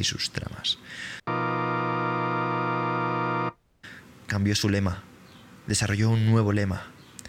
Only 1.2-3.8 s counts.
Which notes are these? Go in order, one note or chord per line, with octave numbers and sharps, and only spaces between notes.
B2 F3 D#4 F4 A#4 D6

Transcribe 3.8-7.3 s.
Cambió su lema, desarrolló un nuevo lema.